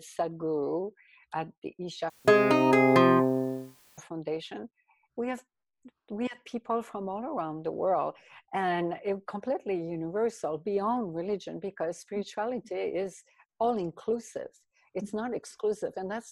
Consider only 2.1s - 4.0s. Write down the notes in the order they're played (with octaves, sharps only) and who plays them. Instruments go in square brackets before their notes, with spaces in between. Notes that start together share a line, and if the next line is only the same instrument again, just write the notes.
[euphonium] C3 [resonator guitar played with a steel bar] G#3
[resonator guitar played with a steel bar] D#4
G#4
F3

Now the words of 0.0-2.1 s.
Sadhguru at the Isha